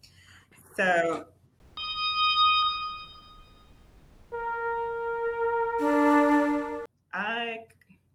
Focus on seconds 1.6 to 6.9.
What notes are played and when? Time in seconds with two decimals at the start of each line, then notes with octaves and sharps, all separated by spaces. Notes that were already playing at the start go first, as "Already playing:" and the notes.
1.77 D#6
4.33 A#4
5.80 D4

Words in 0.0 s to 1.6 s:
So